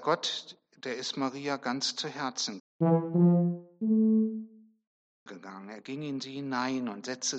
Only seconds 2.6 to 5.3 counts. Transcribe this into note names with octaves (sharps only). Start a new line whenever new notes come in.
E3
F3
A3